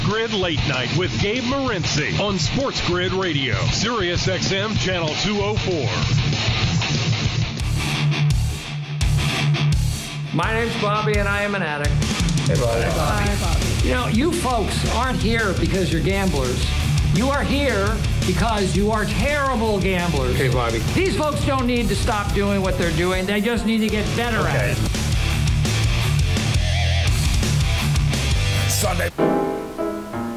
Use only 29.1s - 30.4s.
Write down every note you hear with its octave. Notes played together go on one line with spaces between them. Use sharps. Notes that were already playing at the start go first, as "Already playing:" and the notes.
E3 G3 A3 C4 D#4
G#3 E4
A#2